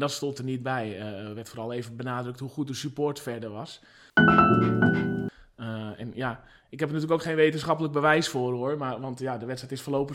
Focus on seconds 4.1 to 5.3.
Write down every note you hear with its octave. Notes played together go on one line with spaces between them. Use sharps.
E3 G#3 B3 F#6
E6
E6
A#2 F#3 A3 D4
E3 G3 B3 F#6